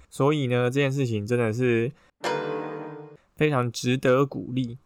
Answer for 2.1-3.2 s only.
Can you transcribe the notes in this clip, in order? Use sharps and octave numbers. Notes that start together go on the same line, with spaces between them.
D3 D#3 G3 A#3 B4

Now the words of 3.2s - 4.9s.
非常值得鼓励。